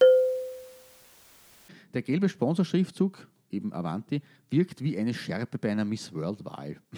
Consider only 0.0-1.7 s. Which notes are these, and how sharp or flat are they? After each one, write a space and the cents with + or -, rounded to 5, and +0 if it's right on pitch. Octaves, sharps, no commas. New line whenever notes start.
C5 -35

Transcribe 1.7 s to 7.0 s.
Der gelbe Sponsorschriftzug, eben Avanti, wirkt wie eine Schärpe bei einer Miss World-Wahl.